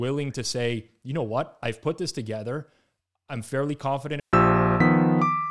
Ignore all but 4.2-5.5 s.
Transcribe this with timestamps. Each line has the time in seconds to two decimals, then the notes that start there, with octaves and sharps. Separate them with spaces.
4.33 A#1 F3 G4 E6
4.80 D#3 F3 B3 B6
5.22 D6